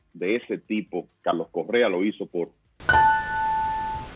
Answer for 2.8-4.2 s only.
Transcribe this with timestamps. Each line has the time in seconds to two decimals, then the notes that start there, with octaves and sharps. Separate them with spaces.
2.89 A5 F#6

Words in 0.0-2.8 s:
de ese tipo. Carlos Correa lo hizo por